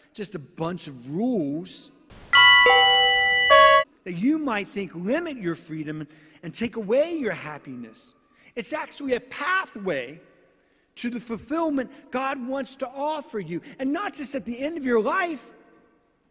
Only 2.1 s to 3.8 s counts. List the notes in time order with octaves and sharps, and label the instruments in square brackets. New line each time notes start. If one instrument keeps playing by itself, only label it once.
[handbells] B5 C#6 F6 [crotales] B6 F#7
[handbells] B4 G5
[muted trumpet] C#5 [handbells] D#5